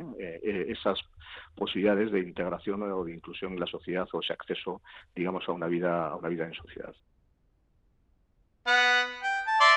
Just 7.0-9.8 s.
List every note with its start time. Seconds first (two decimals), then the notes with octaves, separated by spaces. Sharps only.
8.67 B3 F#5
9.23 G5
9.47 A5
9.61 D5 E5 C6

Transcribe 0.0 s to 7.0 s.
esas posibilidades de integración o de inclusión en la sociedad o ese acceso digamos, a una vida, a una vida en sociedad.